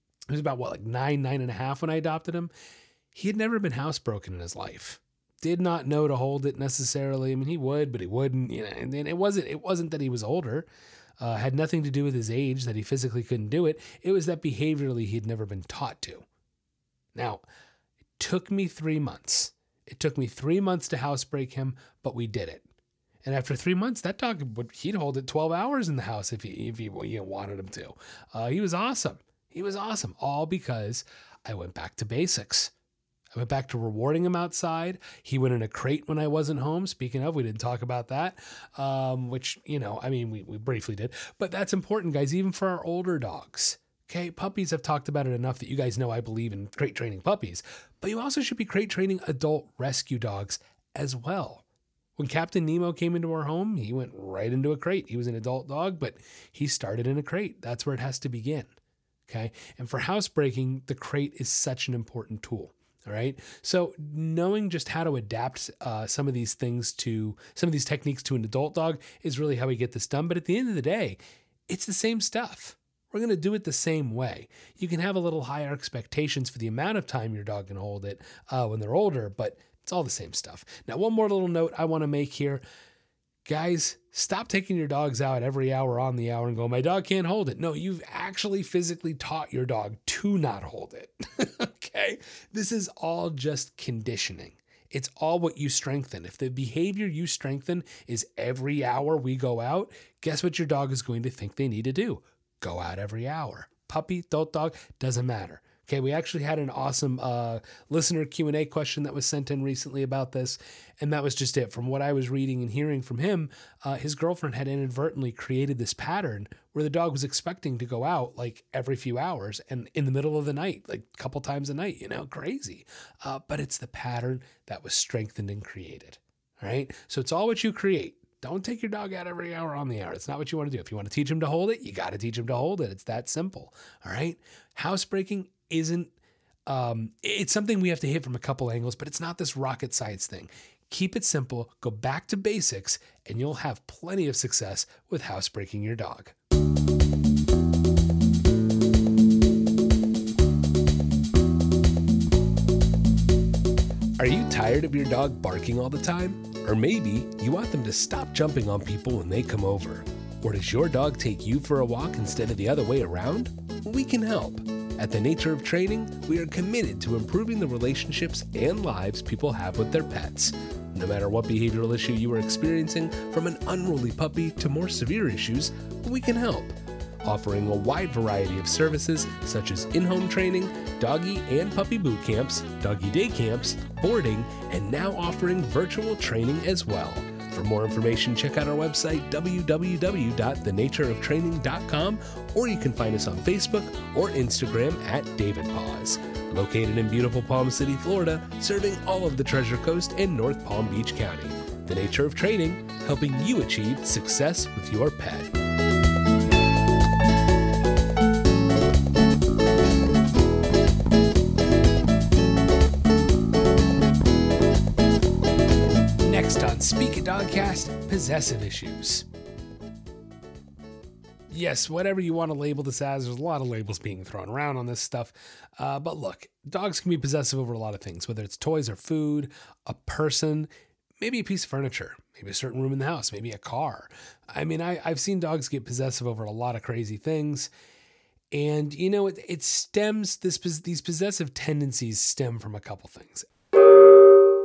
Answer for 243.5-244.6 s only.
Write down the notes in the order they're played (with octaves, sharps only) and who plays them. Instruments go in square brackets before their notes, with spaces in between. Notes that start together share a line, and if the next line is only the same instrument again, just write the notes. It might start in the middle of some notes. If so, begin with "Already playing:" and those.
[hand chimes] G4 A#4 C#5 D#6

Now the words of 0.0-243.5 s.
he was about what, like nine, nine and a half when I adopted him. He had never been housebroken in his life. Did not know to hold it necessarily. I mean, he would, but he wouldn't. You know, and, and it wasn't. It wasn't that he was older. Uh, had nothing to do with his age that he physically couldn't do it. It was that behaviorally he'd never been taught to. Now, it took me three months. It took me three months to housebreak him, but we did it. And after three months, that dog would he'd hold it 12 hours in the house if he if he you know, wanted him to. Uh, he was awesome. He was awesome, all because I went back to basics. I went back to rewarding him outside. He went in a crate when I wasn't home. Speaking of, we didn't talk about that, um, which, you know, I mean, we, we briefly did, but that's important, guys, even for our older dogs. Okay, puppies have talked about it enough that you guys know I believe in crate training puppies, but you also should be crate training adult rescue dogs as well. When Captain Nemo came into our home, he went right into a crate. He was an adult dog, but he started in a crate. That's where it has to begin. Okay. And for housebreaking, the crate is such an important tool. All right. So knowing just how to adapt uh, some of these things to some of these techniques to an adult dog is really how we get this done. But at the end of the day, it's the same stuff. We're going to do it the same way. You can have a little higher expectations for the amount of time your dog can hold it uh, when they're older, but it's all the same stuff. Now, one more little note I want to make here Guys, stop taking your dogs out every hour on the hour and go, my dog can't hold it. No, you've actually physically taught your dog to not hold it. okay? This is all just conditioning. It's all what you strengthen. If the behavior you strengthen is every hour we go out, guess what your dog is going to think they need to do? Go out every hour. Puppy, adult dog, doesn't matter. Okay, we actually had an awesome uh, listener Q and A question that was sent in recently about this, and that was just it. From what I was reading and hearing from him, uh, his girlfriend had inadvertently created this pattern where the dog was expecting to go out like every few hours and in the middle of the night, like a couple times a night. You know, crazy. Uh, but it's the pattern that was strengthened and created. Right, so it's all what you create. Don't take your dog out every hour on the hour. It's not what you want to do. If you want to teach him to hold it, you got to teach him to hold it. It's that simple. All right. Housebreaking isn't um, it's something we have to hit from a couple angles, but it's not this rocket science thing. Keep it simple, go back to basics, and you'll have plenty of success with housebreaking your dog. Are you tired of your dog barking all the time? Or maybe you want them to stop jumping on people when they come over? Or does your dog take you for a walk instead of the other way around? We can help. At The Nature of Training, we are committed to improving the relationships and lives people have with their pets. No matter what behavioral issue you are experiencing, from an unruly puppy to more severe issues, we can help. Offering a wide variety of services such as in home training, doggy and puppy boot camps, doggy day camps, boarding, and now offering virtual training as well. For more information, check out our website, www.thenatureoftraining.com, or you can find us on Facebook or Instagram at David Paws. Located in beautiful Palm City, Florida, serving all of the Treasure Coast and North Palm Beach County. The Nature of Training, helping you achieve success with your pet. Dogcast, possessive issues. Yes, whatever you want to label this as, there's a lot of labels being thrown around on this stuff. Uh, but look, dogs can be possessive over a lot of things, whether it's toys or food, a person, maybe a piece of furniture, maybe a certain room in the house, maybe a car. I mean, I, I've seen dogs get possessive over a lot of crazy things. And you know, it, it stems this these possessive tendencies stem from a couple things.